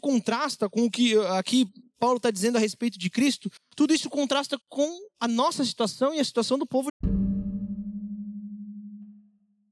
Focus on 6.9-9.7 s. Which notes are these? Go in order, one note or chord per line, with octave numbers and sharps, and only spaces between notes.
G3 G#3